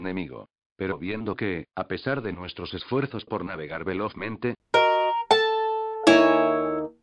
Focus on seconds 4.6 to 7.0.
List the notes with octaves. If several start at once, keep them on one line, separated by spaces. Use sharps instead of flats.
F#4 A#4 D#5
A4 A5
D#2 A#3 D#4 E4 C#5 G#5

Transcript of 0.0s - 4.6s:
enemigo. Pero viendo que, a pesar de nuestros esfuerzos por navegar velozmente,